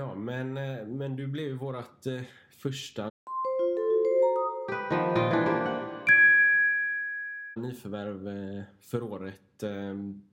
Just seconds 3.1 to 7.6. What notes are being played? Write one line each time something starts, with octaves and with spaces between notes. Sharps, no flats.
C6
C5
F4
A4
F#4
C5
A#5
D#6
G4 B4
D#3 F3 B3
A#2 F4 D#5 G5
E3 D4
A#3 G4 C5
F#5
G#6 D7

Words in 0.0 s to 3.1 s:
ja, men, eh, men du blev ju vårt eh, första